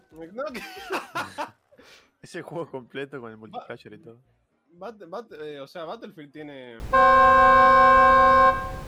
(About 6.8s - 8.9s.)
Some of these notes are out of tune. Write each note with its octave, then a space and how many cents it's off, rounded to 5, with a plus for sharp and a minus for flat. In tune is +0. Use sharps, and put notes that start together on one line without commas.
B3 +30 C5 +25 F#5 +45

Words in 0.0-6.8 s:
No, que- Ese juego completo con el multiplayer y todo. Bat- Bat- eh, o sea, Battlefield tiene.